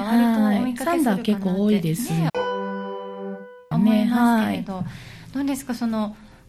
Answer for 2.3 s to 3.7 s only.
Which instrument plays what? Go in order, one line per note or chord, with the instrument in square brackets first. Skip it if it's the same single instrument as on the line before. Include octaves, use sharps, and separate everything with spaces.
[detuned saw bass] G3 [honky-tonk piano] B4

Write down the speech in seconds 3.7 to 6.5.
思いますけれど、はい、どうですかその